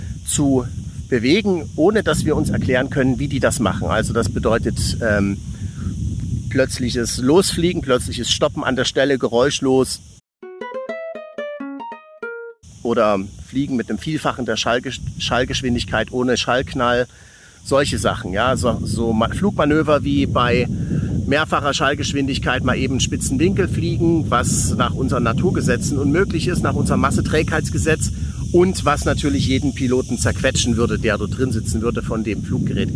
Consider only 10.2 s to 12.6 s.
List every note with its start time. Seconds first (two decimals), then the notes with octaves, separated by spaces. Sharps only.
10.42 F#4
10.61 B4
10.74 C5
10.89 E5
11.15 D#5
11.38 D5
11.60 C#4
11.80 A#5
11.92 D#5
12.22 A#4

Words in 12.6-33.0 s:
oder Fliegen mit einem Vielfachen der Schallgesch Schallgeschwindigkeit ohne Schallknall, solche Sachen. Ja, so, so Flugmanöver wie bei mehrfacher Schallgeschwindigkeit mal eben spitzen Winkel fliegen, was nach unseren Naturgesetzen unmöglich ist, nach unserem Masseträgheitsgesetz und was natürlich jeden Piloten zerquetschen würde, der dort drin sitzen würde, von dem Fluggerät